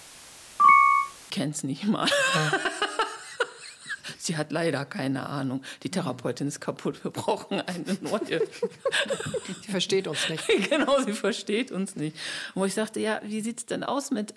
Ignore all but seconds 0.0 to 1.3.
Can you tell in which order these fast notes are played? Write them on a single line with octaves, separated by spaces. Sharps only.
D6 C#6 C#7